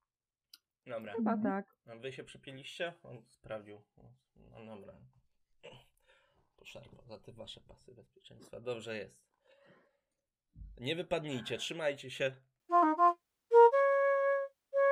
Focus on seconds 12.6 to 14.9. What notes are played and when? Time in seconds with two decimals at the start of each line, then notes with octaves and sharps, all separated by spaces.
12.70 F4
12.82 D#4
12.97 F4
13.52 A#4
13.72 C#5
14.73 C#5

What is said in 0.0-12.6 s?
Dobra. Chyba tak. A wy się przypięliście? On sprawdził. No dobra. Poszarpał za te wasze pasy bezpieczeństwa. Dobrze jest. Nie wypadnijcie, trzymajcie się.